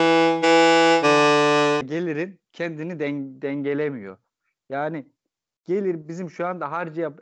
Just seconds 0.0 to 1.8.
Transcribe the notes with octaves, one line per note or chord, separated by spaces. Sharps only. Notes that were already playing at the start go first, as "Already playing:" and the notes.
Already playing: E3
E3
D3